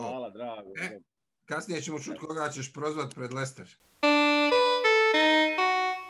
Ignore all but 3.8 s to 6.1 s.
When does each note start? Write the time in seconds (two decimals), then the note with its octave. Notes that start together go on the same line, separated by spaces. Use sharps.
4.03 D4
4.51 B4
4.84 A4
5.14 D#4
5.58 F#4